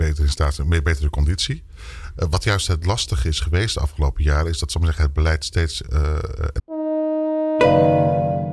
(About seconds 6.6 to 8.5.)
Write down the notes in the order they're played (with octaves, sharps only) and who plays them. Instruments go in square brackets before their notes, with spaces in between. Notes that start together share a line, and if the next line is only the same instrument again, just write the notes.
[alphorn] D#4
[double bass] F#1 D#3 [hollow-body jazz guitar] B4 [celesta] D5 F5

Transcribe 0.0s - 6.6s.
beter in staat, een betere conditie. wat juist het lastige is geweest de afgelopen jaren, is dat zal zeggen, het beleid steeds, en